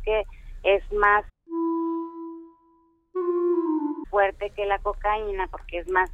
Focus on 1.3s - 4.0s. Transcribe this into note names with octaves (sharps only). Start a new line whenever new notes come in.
E4
F#4
F4
E4
D#4
D4